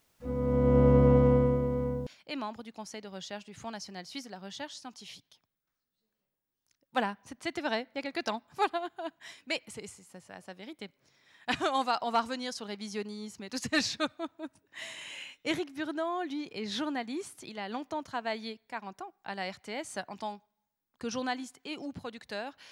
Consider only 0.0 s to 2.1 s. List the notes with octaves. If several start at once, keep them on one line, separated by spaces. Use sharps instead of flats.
C#2 B3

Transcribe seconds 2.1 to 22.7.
et membre du conseil de recherche du Fonds national suisse de la recherche scientifique. Voilà, c'était vrai, il y a quelque temps. Mais c'est sa vérité. on, va, on va revenir sur le révisionnisme et toutes ces choses. Éric Burnand, lui, est journaliste. Il a longtemps travaillé, 40 ans, à la RTS en tant que journaliste et ou producteur,